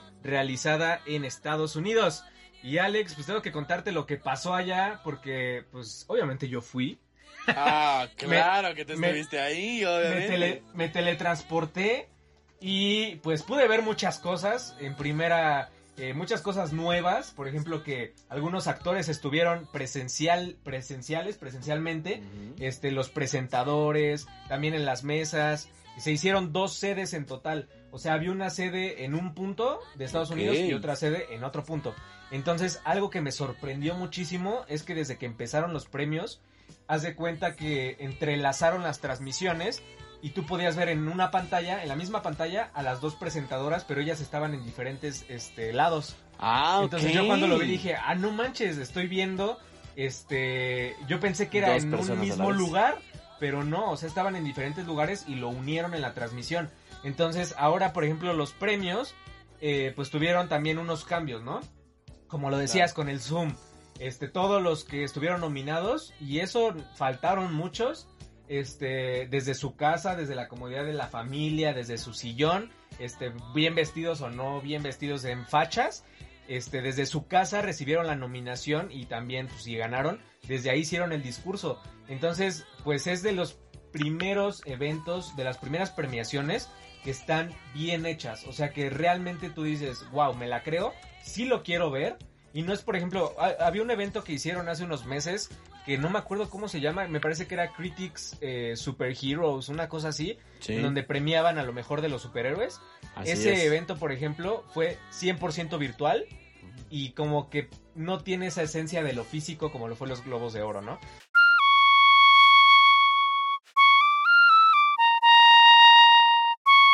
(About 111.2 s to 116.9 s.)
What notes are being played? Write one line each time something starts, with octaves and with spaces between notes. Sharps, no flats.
F6
C#6
C#6
D6
F6
E6
D6
A#5
A#5
C#6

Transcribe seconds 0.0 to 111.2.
realizada en Estados Unidos. Y Alex, pues tengo que contarte lo que pasó allá, porque, pues, obviamente yo fui. Ah, claro que te me- estuviste ahí, Me, obviamente. tele- me teletransporté y pues pude ver muchas cosas. En primera, eh, muchas cosas nuevas. Por ejemplo, que algunos actores estuvieron presencial, presenciales, presencialmente. Este, los presentadores, también en las mesas. Se hicieron dos sedes en total. O sea, había una sede en un punto de Estados. Unidos y otra sede en otro punto. Entonces, algo que me sorprendió muchísimo es que desde que empezaron los premios, haz de cuenta que entrelazaron las transmisiones y tú podías ver en una pantalla, en la misma pantalla, a las dos presentadoras, pero ellas estaban en diferentes este, lados. Ah. Entonces yo cuando lo vi dije, ah, no manches, estoy viendo, este, yo pensé que era Dos en un mismo lugar, pero no, o sea, estaban en diferentes lugares y lo unieron en la transmisión. Entonces ahora, por ejemplo, los premios, eh, pues tuvieron también unos cambios, ¿no? Como lo decías con el Zoom, este, todos los que estuvieron nominados, y eso faltaron muchos, este, desde su casa, desde la comodidad de la familia, desde su sillón, este, bien vestidos o no bien vestidos en fachas, este, desde su casa recibieron la nominación y también, pues, si ganaron, desde ahí hicieron el discurso. Entonces, pues es de los primeros eventos, de las primeras premiaciones que están bien hechas. O sea que realmente tú dices, wow, me la creo, sí lo quiero ver. Y no es, por ejemplo, ha- había un evento que hicieron hace unos meses que no me acuerdo cómo se llama, me parece que era Critics eh, Superheroes, una cosa así, Sí. en donde premiaban a lo mejor de los superhéroes. Así Ese es. evento, por ejemplo, fue 100% virtual y como que no tiene esa esencia de lo físico como lo fue los Globos de Oro, ¿no?